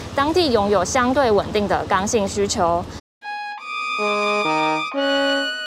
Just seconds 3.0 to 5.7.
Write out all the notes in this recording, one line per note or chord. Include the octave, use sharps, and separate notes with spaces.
G#5
D6 D#6
G#3
D#3
C#4 D#5 F#6